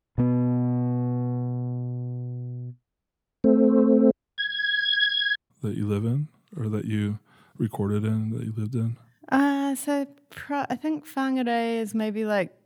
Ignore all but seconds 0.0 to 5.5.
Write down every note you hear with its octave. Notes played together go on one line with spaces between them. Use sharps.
B2 B3
A3 C4
G#6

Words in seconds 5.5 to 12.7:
that you live in or that you recorded in, that you lived in? Uh, so pro- I think Whangarei is maybe like